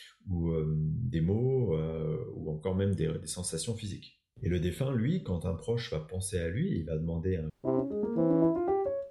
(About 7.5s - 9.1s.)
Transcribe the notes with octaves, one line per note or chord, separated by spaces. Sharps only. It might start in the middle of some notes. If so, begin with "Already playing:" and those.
C3 E4
C#4
G#3
A#3
E3 C4
C#4
E4
F4
G4
C#5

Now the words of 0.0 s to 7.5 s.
ou des mots ou encore même des sensations physiques. Et le défunt, lui, quand un proche va penser à lui, il va demander un